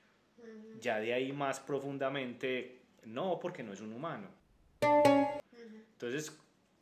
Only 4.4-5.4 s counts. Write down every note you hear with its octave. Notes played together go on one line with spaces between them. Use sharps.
D4
C#4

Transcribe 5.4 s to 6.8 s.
Uh -huh. Entonces,